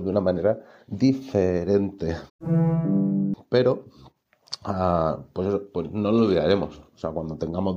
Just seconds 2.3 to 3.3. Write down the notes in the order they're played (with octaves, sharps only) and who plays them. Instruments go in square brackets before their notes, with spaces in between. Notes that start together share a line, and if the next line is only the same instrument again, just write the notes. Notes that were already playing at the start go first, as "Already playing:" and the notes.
[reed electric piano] D3 [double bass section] E3
[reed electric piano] G3 D4